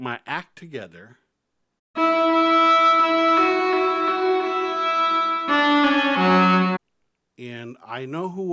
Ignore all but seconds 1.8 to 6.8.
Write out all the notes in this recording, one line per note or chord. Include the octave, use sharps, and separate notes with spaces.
E4
E4
E4
F#4
E4
F#4
E4
D4
C#4
F#3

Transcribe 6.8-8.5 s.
and I know who